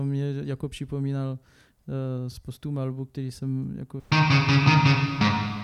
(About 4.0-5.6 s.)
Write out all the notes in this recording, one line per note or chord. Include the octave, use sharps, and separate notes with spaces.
D#3
C#3
C#3
D#3
C#3
G#2